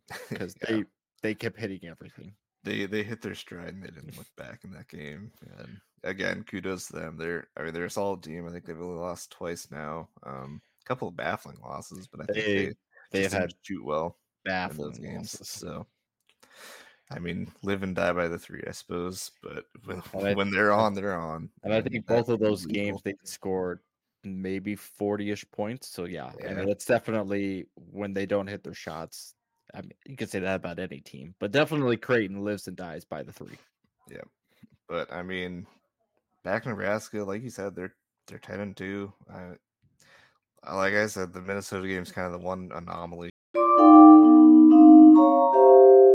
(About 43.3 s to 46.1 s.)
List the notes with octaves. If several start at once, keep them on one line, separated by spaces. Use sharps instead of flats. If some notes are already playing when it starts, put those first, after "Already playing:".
F4 D5 C6 D6
D#4 A4 F5 G5 D6
B3 D#4
C4 D4 D#4 F5
C#5 F5 A#5 C#6
G4 C5 E5 F5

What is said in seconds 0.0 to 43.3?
because Yeah. they they kept hitting everything. they they hit their stride and they didn't look back in that game. And again, kudos to them. They're I mean they're a solid team. I think they've only lost twice now. Um, a couple of baffling losses, but I think They they, they've had shoot well baffling games. So I mean, live and die by the three, I suppose. But when, when they're on, they're on. And I think both of those games they scored maybe 40-ish points. So yeah, I Yeah. mean it's definitely when they don't hit their shots. I mean you can say that about any team, but definitely Creighton lives and dies by the three. Yeah, But I mean, back in Nebraska, like you said, they're they're ten and two. I- like I said, the Minnesota game is kind of the one anomaly.